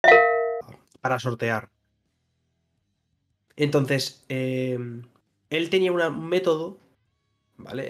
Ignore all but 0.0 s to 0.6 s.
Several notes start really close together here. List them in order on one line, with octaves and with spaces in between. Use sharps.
E5 F5 A#4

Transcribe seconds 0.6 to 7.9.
para sortear. Entonces, él tenía un método ¿vale?